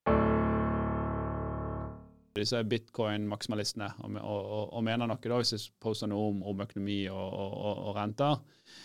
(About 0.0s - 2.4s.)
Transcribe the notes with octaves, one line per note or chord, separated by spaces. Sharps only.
D1 A3 D5